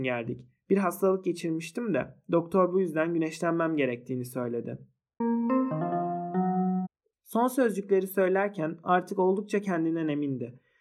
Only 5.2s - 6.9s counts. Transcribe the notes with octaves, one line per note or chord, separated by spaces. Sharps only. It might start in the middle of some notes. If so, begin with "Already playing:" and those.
Already playing: A#3
C4
D#3
F3
F3
F#3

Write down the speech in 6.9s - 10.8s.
Son sözcükleri söylerken artık oldukça kendinden emindi.